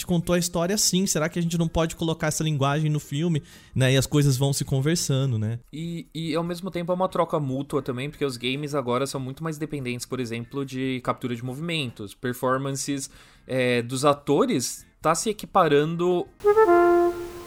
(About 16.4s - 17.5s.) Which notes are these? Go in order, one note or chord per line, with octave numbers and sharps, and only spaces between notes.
G#4
A4
F4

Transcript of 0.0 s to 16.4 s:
contou a história assim, será que a gente não pode colocar essa linguagem no filme, né? E as coisas vão se conversando, né? E, e ao mesmo tempo é uma troca mútua também, porque os games agora são muito mais dependentes, por exemplo, de captura de movimentos, performances é, dos atores tá se equiparando